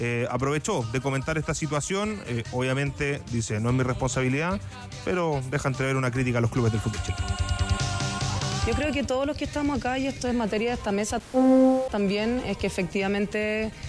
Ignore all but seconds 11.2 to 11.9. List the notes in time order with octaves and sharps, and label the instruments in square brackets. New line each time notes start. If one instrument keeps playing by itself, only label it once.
[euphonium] C4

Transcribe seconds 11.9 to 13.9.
también, es que efectivamente